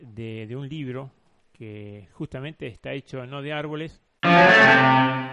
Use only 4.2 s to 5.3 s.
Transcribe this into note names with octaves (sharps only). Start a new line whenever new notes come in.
F3
F#3
A3
C3